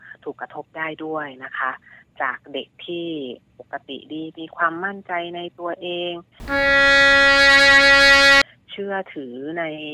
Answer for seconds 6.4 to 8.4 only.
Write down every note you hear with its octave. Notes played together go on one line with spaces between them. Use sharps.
C#4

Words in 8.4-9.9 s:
เชื่อถือใน